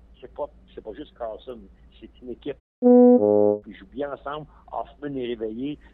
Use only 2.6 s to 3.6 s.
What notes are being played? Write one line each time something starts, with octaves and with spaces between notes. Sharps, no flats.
B3
G#2